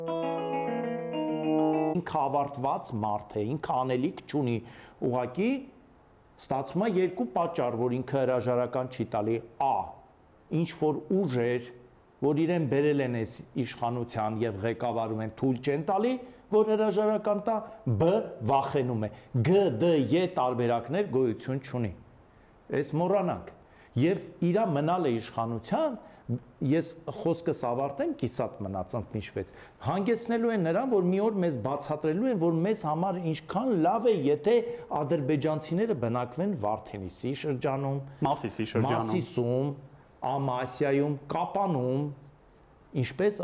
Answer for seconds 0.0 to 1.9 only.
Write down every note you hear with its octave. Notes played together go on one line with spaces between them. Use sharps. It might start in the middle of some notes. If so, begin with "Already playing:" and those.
Already playing: E3
E4
C#4
G#4
C#4
A#3
A#3
A#3
D#4
D#3 A#3
D#4
G#4
E4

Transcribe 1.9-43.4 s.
ինքը ավարտված մարդ է, ինքը անելիք չունի, ուղակի ստացվում է երկու պատճառ, որ ինքը հրաժարական չի տալի։ Ա. ինչ որ ուժեր, որ իրեն բերել են այս իշխանության եւ ղեկավարում են, թույլ չեն տալի, որ հրաժարական տա, Բ. վախենում է։ Գ, Դ, Ե տարբերակներ գոյություն չունի այս մոռանանք եւ իրա մնալ է իշխանության ես խոսքս ավարտեմ կիսատ մնաց ընդմիջվեց հանգեցնելու են նրան որ մի օր մեզ բացատրելու են որ մեզ համար ինչքան լավ է եթե ադրբեջանցիները բնակվեն Վարդենիսի շրջանում Մասիսի շրջանում Մասիսում Ամասիայում Կապանում ինչպես